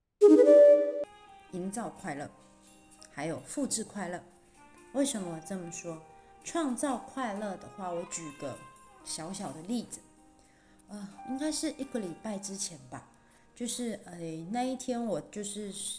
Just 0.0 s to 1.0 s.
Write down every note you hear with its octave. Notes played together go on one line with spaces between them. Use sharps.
G#4
D#4
B4
D5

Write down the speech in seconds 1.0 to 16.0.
营造快乐，还有复制快乐。为什么这么说？创造快乐的话，我举个小小的例子，呃，应该是一个礼拜之前吧，就是呃那一天我就是。